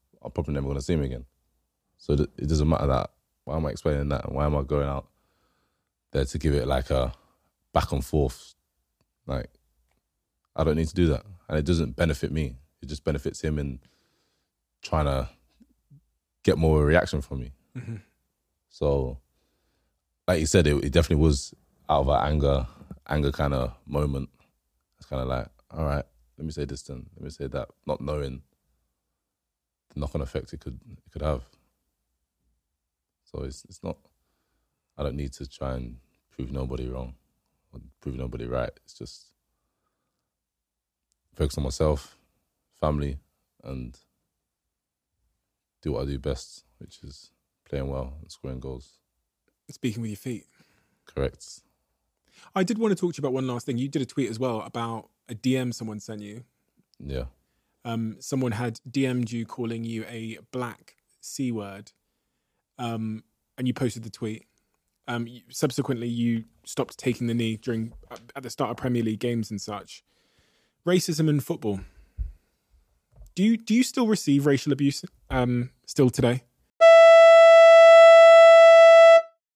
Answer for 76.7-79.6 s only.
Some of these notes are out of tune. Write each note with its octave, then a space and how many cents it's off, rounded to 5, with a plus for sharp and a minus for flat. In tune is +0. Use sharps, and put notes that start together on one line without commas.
E5 +10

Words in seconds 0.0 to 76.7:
I'm probably never going to see him again. So th- it doesn't matter that. Why am I explaining that? And why am I going out there to give it like a back and forth? Like, I don't need to do that. And it doesn't benefit me. It just benefits him in trying to get more reaction from me. Mm-hmm. So, like you said, it, it definitely was out of an anger, anger kind of moment. It's kind of like, all right, let me say this then, let me say that, not knowing the knock-on effect it could it could have. So it's it's not. I don't need to try and prove nobody wrong or prove nobody right. It's just focus on myself, family, and do what I do best, which is playing well and scoring goals. Speaking with your feet. Correct. I did want to talk to you about one last thing. You did a tweet as well about a DM someone sent you. Yeah. Um, someone had DM'd you calling you a black C word, um, and you posted the tweet. Um, you- subsequently, you stopped taking the knee during at the start of Premier League games and such. Racism in football. Do you do you still receive racial abuse um, still today?